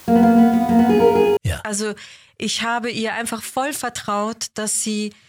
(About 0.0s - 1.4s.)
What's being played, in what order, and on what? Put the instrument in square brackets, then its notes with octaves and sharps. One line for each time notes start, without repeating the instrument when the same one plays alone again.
[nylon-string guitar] A#3
B3
A#3
B3
B3
A#3
B3
G#4
A#4
G#4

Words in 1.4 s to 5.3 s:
Ja. Also ich habe ihr einfach voll vertraut, dass sie